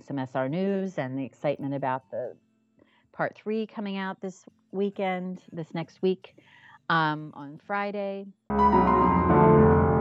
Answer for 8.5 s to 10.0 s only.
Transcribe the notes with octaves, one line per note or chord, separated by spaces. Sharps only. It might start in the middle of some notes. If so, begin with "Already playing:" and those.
Already playing: C#2
B5
B2 F#3 A#5
C6
F2
D3 F3 A3
F1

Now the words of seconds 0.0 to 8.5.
some SR news and the excitement about the part three coming out this weekend, this next week um, on Friday.